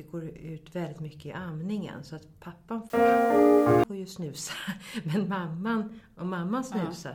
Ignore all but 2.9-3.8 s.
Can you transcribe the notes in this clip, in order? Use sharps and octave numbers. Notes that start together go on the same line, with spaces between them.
A#3 C4
D4 G#4
A#2 G#4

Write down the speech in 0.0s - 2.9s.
går ut väldigt mycket i amningen. Så att pappan